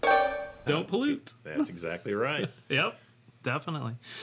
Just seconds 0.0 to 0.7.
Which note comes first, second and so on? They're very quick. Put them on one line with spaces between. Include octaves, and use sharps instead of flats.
C#5 G5 D5